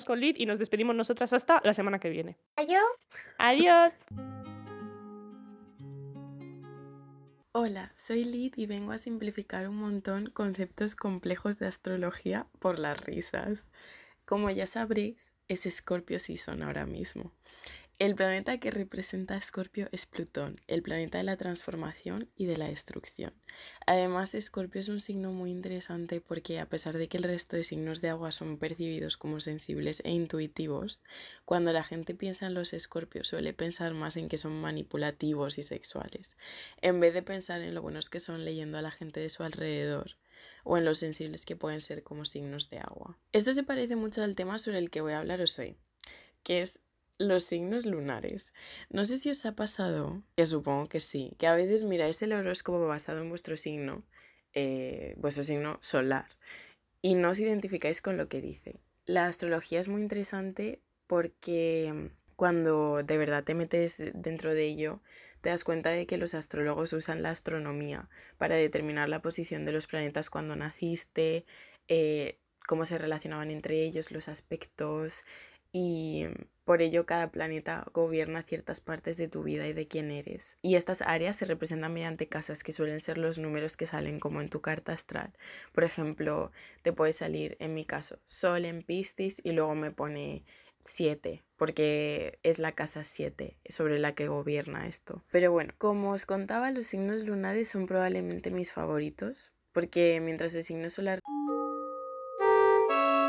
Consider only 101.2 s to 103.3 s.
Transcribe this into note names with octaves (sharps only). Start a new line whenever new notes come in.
D4 G#5
A#4 C5 D#6
G4 A4 B4 A#5
C#4 C#5 E5